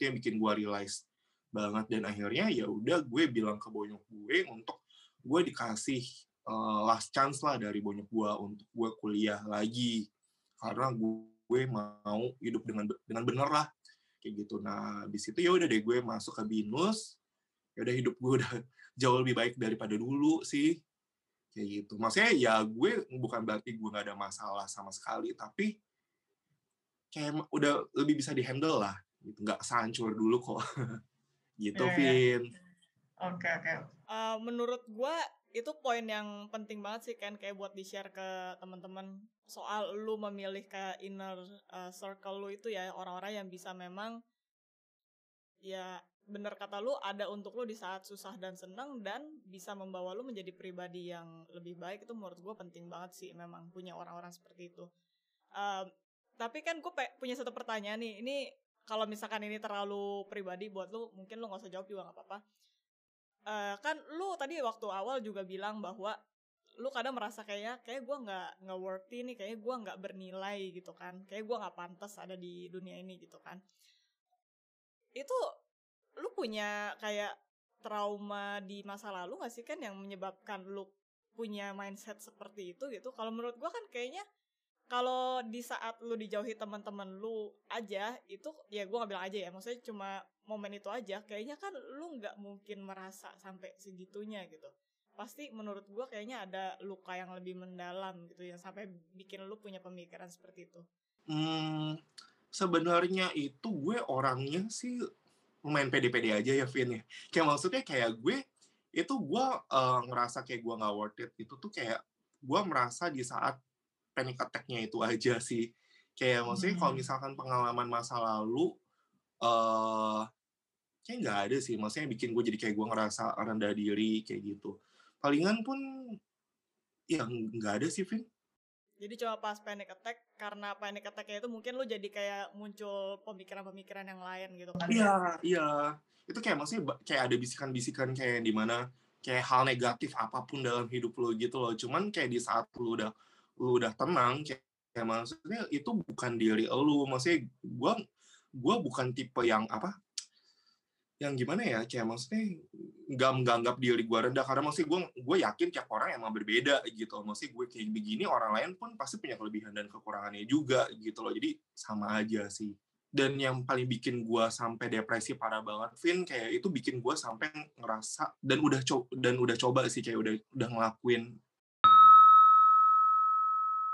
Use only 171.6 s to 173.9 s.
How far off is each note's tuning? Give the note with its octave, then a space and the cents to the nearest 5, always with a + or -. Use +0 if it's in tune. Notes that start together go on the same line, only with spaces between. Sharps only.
E6 -40